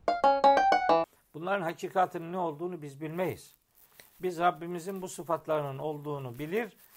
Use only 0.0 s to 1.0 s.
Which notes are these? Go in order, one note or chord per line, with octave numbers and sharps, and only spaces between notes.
F5
C#4
C#4
G5
F#5
E3